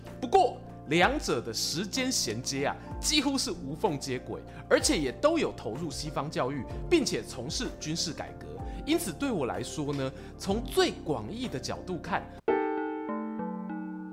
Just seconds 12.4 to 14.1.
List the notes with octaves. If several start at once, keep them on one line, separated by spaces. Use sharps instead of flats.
D#4 G4 A4
D#4
A3
F#3
D#4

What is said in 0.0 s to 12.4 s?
不过，两者的时间衔接啊，几乎是无缝接轨，而且也都有投入西方教育，并且从事军事改革。因此，对我来说呢，从最广义的角度看，